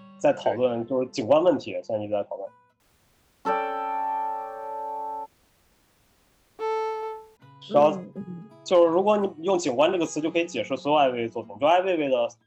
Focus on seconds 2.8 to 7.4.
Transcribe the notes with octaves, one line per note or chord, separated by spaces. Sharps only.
C#4 A4 D5 G5
A4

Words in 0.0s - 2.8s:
在讨论就是景观问题，现在一直在讨论。